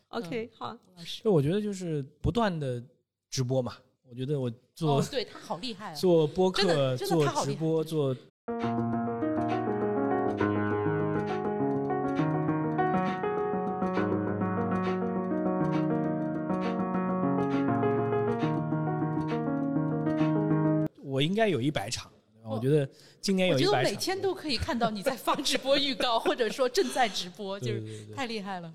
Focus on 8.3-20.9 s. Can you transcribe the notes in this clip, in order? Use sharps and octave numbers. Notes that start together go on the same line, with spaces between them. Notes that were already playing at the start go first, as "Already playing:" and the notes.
A#3
A#2
A#2
A#2
A#3
D#4
A#2
F#4
G#3
G#3
C#4
F#4
G#2
G#2
G#3
G#3
D#3
G#3
G#3
F#4
G#3
C#3
C#3
F#4
C#4
D#3
F#4
D#3
A#3
F#4
F#3
F#3
G#4
G#4
F#3
F#3
F#3
G#2
G#2
G#2
F#3
A#3
F#3
F#4
A#3
F#3
D#4
F#3
D#3
D#4
A#3
D#4
D#4
D#4
F#3
A#3
F#3
F#3
F#3
C#3
G#4
C#4
A#2
G#4
A#2
G#4
A#3
D#3
D#3
D#3
F#4
D#3
D#3
A#3
C#4
C#4
D#3
A#3
D#4
D#3
G#3
D#3
D#4